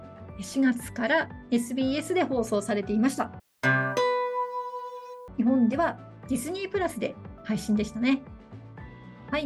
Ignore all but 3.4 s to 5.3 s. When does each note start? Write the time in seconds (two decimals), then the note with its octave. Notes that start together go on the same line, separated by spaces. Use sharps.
3.63 C3 G3
3.97 B4